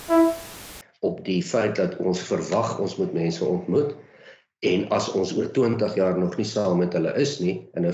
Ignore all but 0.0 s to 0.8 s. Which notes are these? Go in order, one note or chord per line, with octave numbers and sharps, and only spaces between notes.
E4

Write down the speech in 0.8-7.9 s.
op die feit dat ons verwag ons moet mense ontmoet. En as ons oor 20 jaar nog nie saam met hulle is nie in 'n